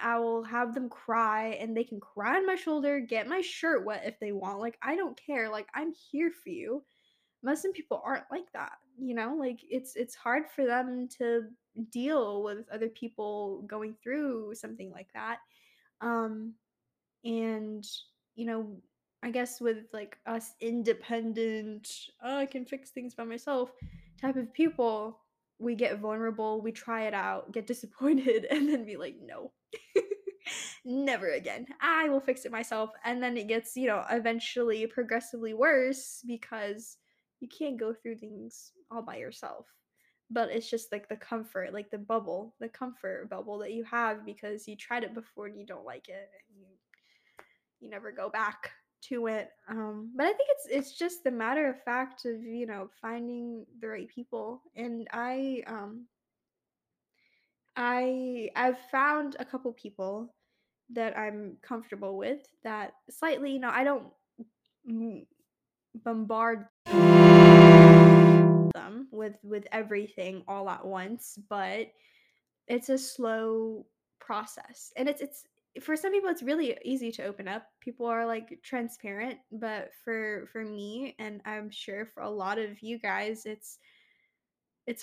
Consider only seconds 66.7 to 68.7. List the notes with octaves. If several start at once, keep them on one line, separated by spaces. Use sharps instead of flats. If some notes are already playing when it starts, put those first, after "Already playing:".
E3 G3 F4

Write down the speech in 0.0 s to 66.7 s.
I will have them cry and they can cry on my shoulder, get my shirt wet if they want. Like I don't care. Like I'm here for you. Muslim people aren't like that, you know? Like it's it's hard for them to deal with other people going through something like that. Um and you know, I guess with like us independent, oh, I can fix things by myself type of people, we get vulnerable, we try it out, get disappointed, and then be like, no, never again. I will fix it myself. And then it gets, you know, eventually progressively worse because you can't go through things all by yourself. But it's just like the comfort, like the bubble, the comfort bubble that you have because you tried it before and you don't like it and you you never go back to it. Um, but I think it's it's just the matter of fact of you know finding the right people, and I um, I I've found a couple people that I'm comfortable with that slightly you know I don't bombard